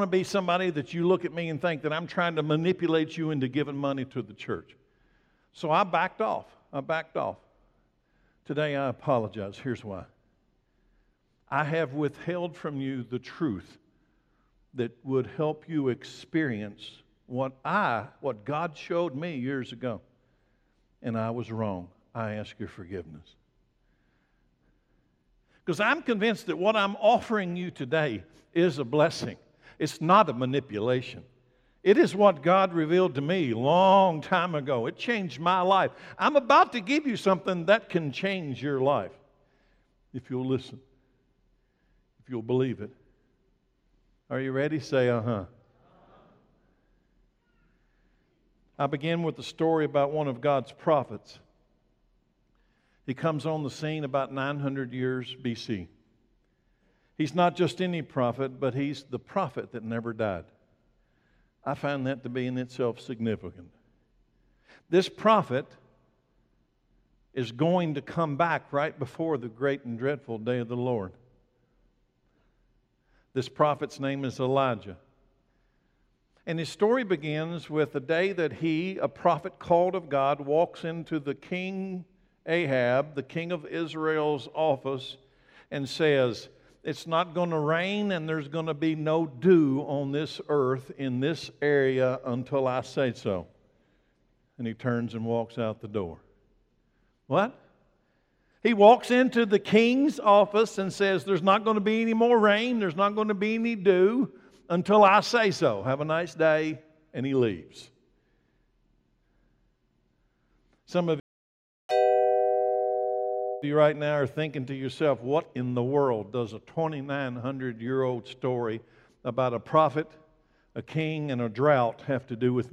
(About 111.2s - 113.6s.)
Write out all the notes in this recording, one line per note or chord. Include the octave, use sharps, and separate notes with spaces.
G4 B4 D#5 F#5